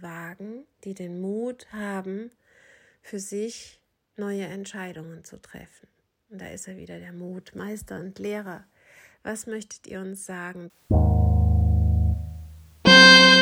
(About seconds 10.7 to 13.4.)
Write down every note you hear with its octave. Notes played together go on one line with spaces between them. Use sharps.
D#2 G#2
F#3 C4 C5 G6